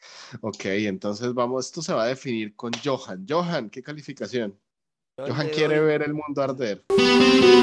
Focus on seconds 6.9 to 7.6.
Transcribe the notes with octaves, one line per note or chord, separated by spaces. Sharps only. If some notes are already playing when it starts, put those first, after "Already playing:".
Already playing: G4
B3
C4
B3 F#4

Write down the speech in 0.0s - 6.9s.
Ok, entonces vamos, esto se va a definir con Johan. Johan, ¿qué calificación? Yo Johan quiere doy- ver el mundo arder.